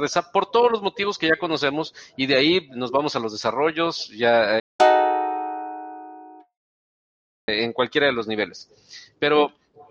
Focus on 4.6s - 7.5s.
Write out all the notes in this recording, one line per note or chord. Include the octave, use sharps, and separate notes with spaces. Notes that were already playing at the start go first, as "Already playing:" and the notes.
D#4 F#4 G#4 A4